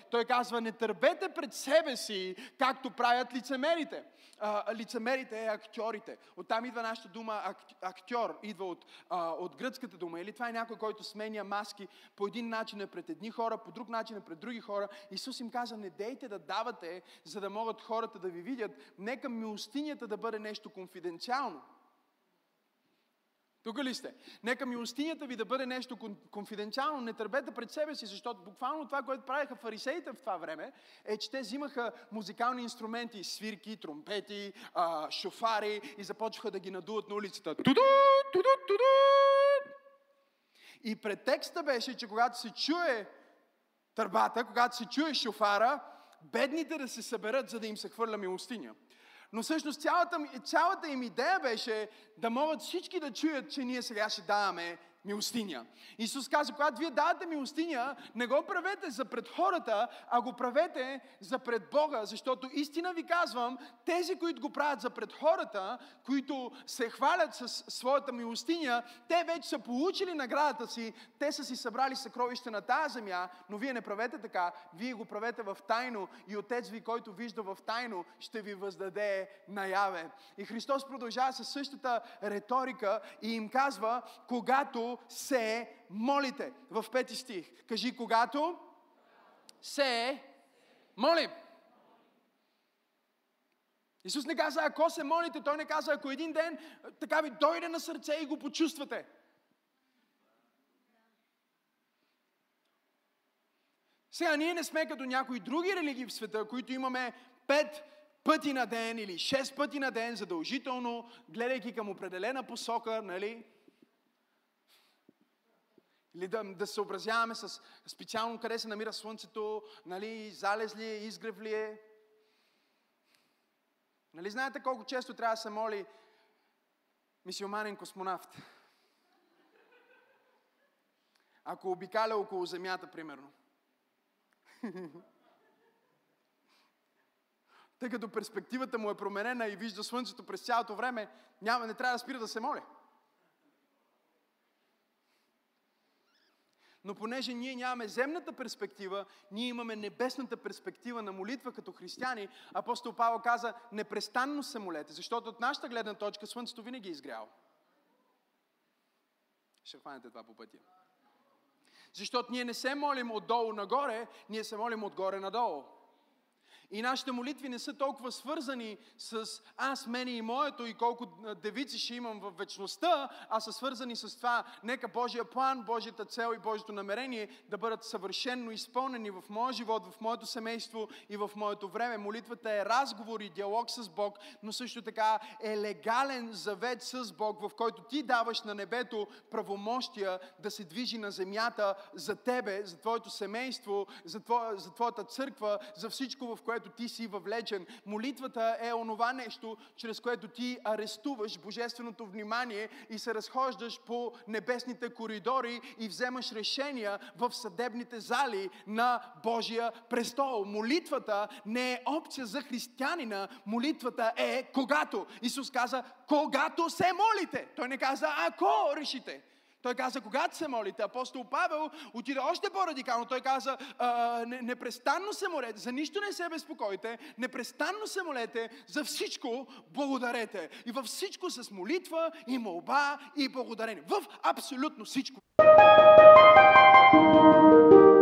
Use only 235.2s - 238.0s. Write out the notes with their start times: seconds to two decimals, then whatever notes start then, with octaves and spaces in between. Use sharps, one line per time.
235.39 D#5
235.58 G#5
235.78 D#5
235.98 D#5
236.16 C6
236.36 G5
236.56 C6
236.74 C6
236.93 D#4
237.13 D#4
237.32 D#4
237.52 A#4
237.71 G4